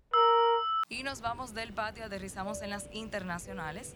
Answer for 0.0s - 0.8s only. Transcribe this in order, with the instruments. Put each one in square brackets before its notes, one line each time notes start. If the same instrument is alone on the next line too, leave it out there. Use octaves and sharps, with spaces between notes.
[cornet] A#4 [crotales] E6